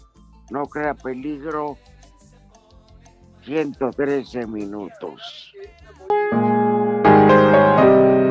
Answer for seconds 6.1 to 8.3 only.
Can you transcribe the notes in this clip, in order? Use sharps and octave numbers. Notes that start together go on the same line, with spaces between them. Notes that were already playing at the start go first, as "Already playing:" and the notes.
Already playing: G#4
A#2 G#3
G#2 D#3 G3 G#4
C5
C#5
C3 G3 D#5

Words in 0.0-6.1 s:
no crea peligro. 113 minutos.